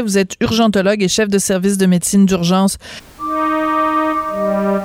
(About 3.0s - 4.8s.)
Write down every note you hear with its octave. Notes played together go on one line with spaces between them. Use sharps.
D#4 D6
G3 D#5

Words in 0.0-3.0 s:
Vous êtes urgentologue et chef de service de médecine d'urgence